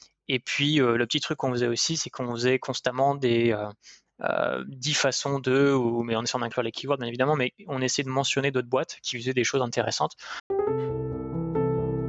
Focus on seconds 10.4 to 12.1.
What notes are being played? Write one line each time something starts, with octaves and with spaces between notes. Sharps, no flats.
G4
G#4
C3 A4
C2
C2
E3
C3 A4
C2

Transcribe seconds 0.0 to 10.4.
Et puis euh, le petit truc qu'on faisait aussi, c'est qu'on faisait constamment des euh, euh, 10 façons de, ou, mais en essayant d'inclure les keywords bien évidemment, mais on essayait de mentionner d'autres boîtes qui faisaient des choses intéressantes,